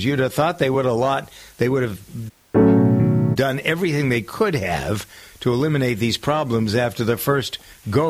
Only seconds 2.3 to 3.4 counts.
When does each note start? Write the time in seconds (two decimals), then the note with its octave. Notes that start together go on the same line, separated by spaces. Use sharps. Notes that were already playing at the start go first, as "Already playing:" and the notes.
2.54 A2 F#3 A3 C#4
2.77 B2
3.00 B2 D#3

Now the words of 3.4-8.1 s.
done everything they could have to eliminate these problems after the first go